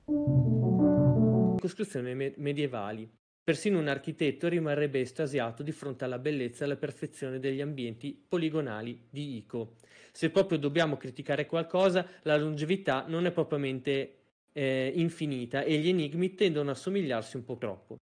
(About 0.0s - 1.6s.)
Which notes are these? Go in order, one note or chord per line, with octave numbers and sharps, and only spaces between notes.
D4
B2
A3
F#3
D4
B2
A3
F#3